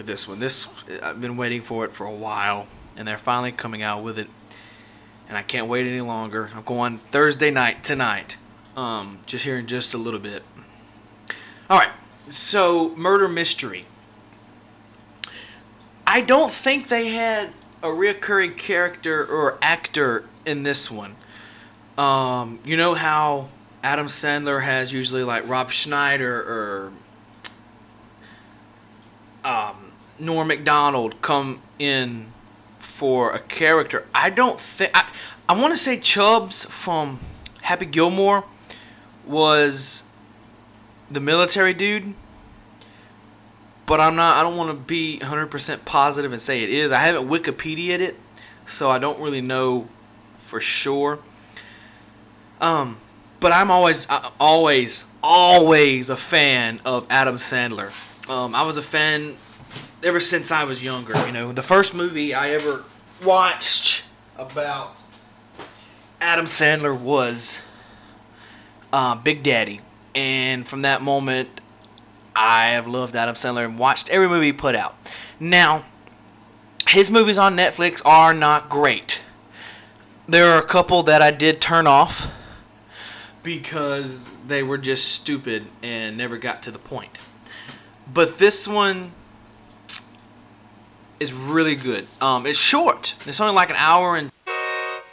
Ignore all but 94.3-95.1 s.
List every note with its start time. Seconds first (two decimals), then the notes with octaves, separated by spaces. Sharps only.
94.47 F#4 A#4 C5 C#5 D#5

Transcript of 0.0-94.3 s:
this one. This I've been waiting for it for a while, and they're finally coming out with it, and I can't wait any longer. I'm going Thursday night tonight. Um, just here in just a little bit. All right. So, murder mystery. I don't think they had a reoccurring character or actor in this one. Um, you know how Adam Sandler has usually like Rob Schneider or um, Norm Macdonald come in for a character. I don't think I, I want to say Chubbs from Happy Gilmore was the military dude, but I'm not. I don't want to be 100% positive and say it is. I haven't Wikipedia'd it, so I don't really know for sure. Um, but I'm always, always, always a fan of Adam Sandler. Um, I was a fan ever since I was younger. You know, the first movie I ever watched about Adam Sandler was uh, Big Daddy, and from that moment, I have loved Adam Sandler and watched every movie he put out. Now, his movies on Netflix are not great. There are a couple that I did turn off because they were just stupid and never got to the point. But this one is really good. Um, it's short. It's only like an hour and